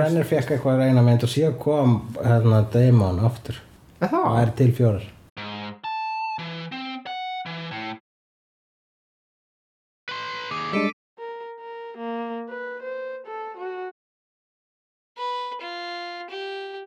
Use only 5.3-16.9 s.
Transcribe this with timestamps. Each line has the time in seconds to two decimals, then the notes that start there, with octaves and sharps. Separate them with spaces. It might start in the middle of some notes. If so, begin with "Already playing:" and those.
5.37 G#2
5.84 A5
6.39 E3
6.72 C4
7.06 F#5
7.46 E3
7.71 A2
10.09 B4 C6
10.51 D#2 G#4 D6
10.73 G3 G#3 D4 A4 B6 D7 D#7
11.19 A#4
11.60 A#4
11.98 A#3
12.49 B4
12.83 C5
13.27 A4
13.57 F#4
15.17 B4
15.61 F4
16.30 G4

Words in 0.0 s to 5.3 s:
Renner. Fekk eitthvað að reyna mynd og síðan kom hérna Damon aftur. Er það? Það? er til fjórar.